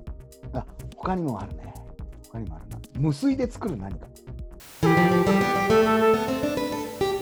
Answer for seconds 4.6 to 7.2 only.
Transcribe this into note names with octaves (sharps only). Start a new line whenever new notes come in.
E3 G4 A4
F3
F3
G3 G4 A4
B3
G3
A3 A4
A4
A4
B3
C4
D4
B4
A4
G4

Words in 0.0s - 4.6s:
あ他にもあるね。他にもあるな。無水で作る何か。